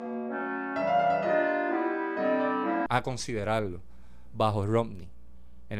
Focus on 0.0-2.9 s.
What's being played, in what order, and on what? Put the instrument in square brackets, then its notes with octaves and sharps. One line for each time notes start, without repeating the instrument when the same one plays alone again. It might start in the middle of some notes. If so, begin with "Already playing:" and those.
Already playing: [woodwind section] B2 A#3
F#3 A3 C#4
[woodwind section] C#3 E3 G3 [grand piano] E5
[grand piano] F5
F5
E5
[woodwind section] G3 A#3 D4 F4 [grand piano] D#5
[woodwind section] G3 B3 E4
[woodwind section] D3 G3 C4 [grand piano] D#5
[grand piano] D5
[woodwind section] D3 F3 A#3 C#4 E4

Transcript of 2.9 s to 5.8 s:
a considerarlo, bajo Romney, en